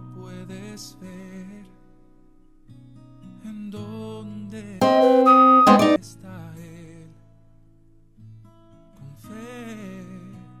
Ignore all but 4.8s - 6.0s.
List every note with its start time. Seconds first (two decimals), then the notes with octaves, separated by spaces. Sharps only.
4.81 C4 D#5
5.02 B4
5.25 D#6
5.67 G#3 B3 C4
5.79 D#4 D5